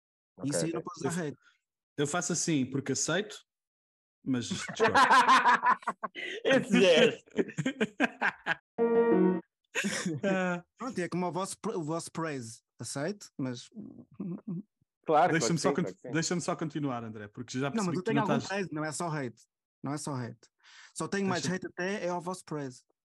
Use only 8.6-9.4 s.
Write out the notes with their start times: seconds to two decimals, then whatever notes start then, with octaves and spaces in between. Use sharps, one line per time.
8.78 A#3
8.95 A#3
9.11 F#3